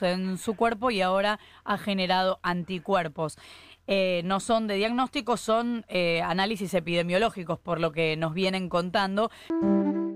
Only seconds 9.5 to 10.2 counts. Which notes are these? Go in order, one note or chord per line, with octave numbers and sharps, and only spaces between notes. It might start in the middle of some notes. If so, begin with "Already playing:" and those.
Already playing: E4
G3
D4
E4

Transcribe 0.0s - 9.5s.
en su cuerpo y ahora ha generado anticuerpos. Eh, no son de diagnóstico, son eh, análisis epidemiológicos, por lo que nos vienen contando,